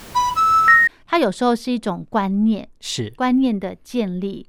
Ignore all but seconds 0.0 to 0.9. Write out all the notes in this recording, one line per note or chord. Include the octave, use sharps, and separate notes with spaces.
B5
E6
A#6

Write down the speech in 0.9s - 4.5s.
它有时候是一种观念，是，观念的建立。